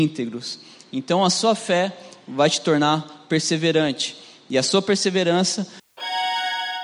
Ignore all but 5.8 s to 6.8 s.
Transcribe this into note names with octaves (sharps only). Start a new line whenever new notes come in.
F#5 A#5 G#6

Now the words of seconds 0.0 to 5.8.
íntegros. Então a sua fé vai te tornar perseverante. E a sua perseverança